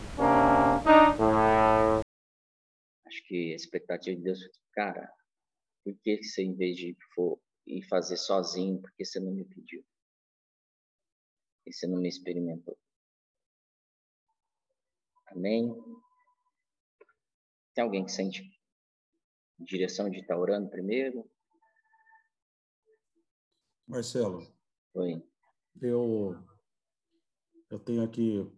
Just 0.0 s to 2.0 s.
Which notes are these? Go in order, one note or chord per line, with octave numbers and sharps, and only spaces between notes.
C3 A#3 C#4 D4
D4 D#4
A2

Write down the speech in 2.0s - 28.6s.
Acho que a expectativa de Deus, cara, por que você, em vez de for ir fazer sozinho, por que você não me pediu? E você não me experimentou? Amém? Tem alguém que sente direção de estar orando primeiro? Marcelo. Oi. Eu, eu tenho aqui